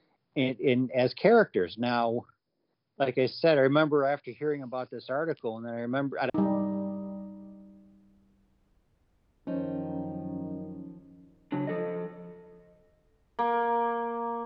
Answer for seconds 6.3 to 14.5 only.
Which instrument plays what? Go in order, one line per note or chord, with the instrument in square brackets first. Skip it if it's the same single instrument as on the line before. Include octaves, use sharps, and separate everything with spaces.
[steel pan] G3 D#4
[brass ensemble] F#2 D#3 [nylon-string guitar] F3 D#4 [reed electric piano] C#4
[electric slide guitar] C#3 F#3 D4
F3 A4 D#5
[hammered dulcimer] A#3